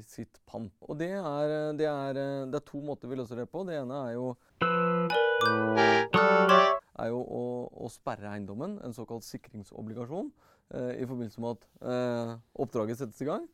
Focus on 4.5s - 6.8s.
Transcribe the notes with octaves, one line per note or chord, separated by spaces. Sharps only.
F3 B4 E6
A#4 B4 D5 G#5
A2 D6 G6
G4 A#4 G#5
F#3 G3 A4 C#6 D#6 F6 F#6
G4 C#5 D5 E5 C6 G#6 E7